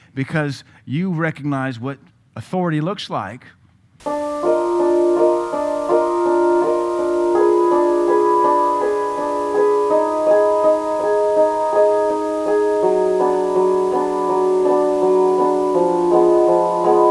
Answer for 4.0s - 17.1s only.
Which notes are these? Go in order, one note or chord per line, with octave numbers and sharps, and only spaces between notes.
D4
F4 A#4 D#5
D4
F4 A#4 D#5
D4
F4 A#4 D#5
D4
F4 A#4 D#5
D4
G#4 B4
D4
G#4 B4
D4
G#4 B4
D4
G#4 B4
D#4
G#4 D#5
D#4
G#4 D#5
D#4
G#4 D#5
D#4
G#4 D#5
F#3
B3 D4
F#3
B3 D4
F#3
B3 D4
F#3
B3 D4
F3
G#3 B3
F3
G#3 B3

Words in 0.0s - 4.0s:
because you recognize what authority looks like